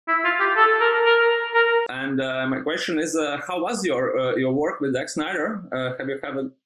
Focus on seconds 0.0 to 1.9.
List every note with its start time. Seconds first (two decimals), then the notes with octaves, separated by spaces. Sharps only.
0.08 E4
0.24 F4
0.40 G4
0.57 A4
0.81 A#4
1.06 A#4
1.54 A#4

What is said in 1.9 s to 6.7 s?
And uh, my question is, uh, how was your uh, your work with Zack Snyder? Uh, have you had a